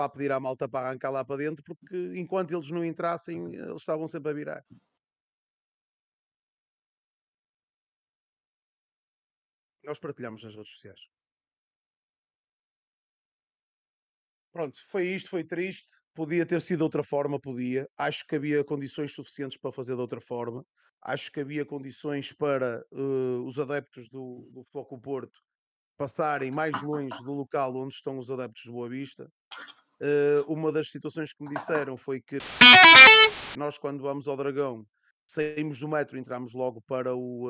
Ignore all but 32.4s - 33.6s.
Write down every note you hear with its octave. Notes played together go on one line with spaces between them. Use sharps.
B3
F#4
E4
C4
A4